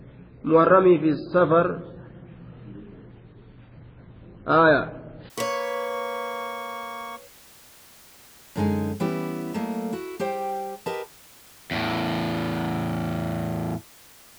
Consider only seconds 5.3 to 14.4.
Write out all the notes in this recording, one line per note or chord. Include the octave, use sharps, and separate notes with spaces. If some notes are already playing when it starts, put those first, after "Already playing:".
A#3 B4 C#5 C#6
F#2 D3 G#3 D#4 G#5
E3 G3 B3 C#4 E4 G4
F#3 A3 A#3 D#5
E4 F#4
G3 G4 C5 G5
G4 A#4 B4 D#5 A5
E2 A2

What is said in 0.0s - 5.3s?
محرمي في السفر آية